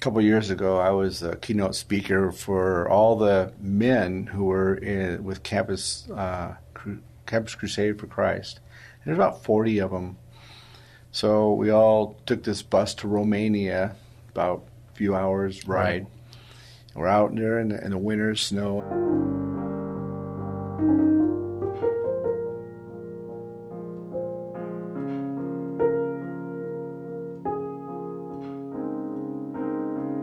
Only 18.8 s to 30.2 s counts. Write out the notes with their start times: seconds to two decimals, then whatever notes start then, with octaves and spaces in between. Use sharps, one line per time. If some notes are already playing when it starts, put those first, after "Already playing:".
Already playing: G1 G2 G3 A#3
18.91 F4
19.06 D#4
19.11 G1 C#4
19.54 G2 G3 A#3
19.95 G1
20.37 G2 G3 A#3
20.78 G1 D#4
20.89 C#4
20.99 D#4
21.19 G2 G3 A#3 F4
21.62 A#2 G4
21.82 A#4
22.04 F3 G#3 C5
22.24 A#4
22.45 A#2
22.87 F3 G#3
23.28 A#2
23.71 F3 G#3
24.11 A#2 C5
24.54 F3 G#3
24.95 C#3
25.37 F3 A#3
25.79 C#3 A#4
26.21 F3 A#3
26.63 C#3
27.04 F3 A#3
27.45 C#3 G#4
27.87 F3 A#3
28.30 C#3
28.72 G#3 C4 D#4 A#4
29.13 C#3
29.54 G#3 C4 D#4 A#4
29.96 C#3